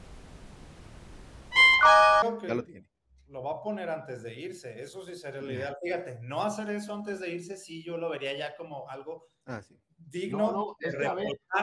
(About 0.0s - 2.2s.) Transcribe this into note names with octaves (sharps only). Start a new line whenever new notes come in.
B5 C6
D#5 G#5 A#5 D6 F#6